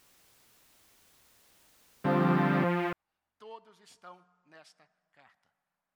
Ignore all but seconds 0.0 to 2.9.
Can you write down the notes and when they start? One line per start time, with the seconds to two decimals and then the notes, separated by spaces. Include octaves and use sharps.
2.04 D3 F3 G3 C4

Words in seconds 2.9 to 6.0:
Todos estão nesta carta.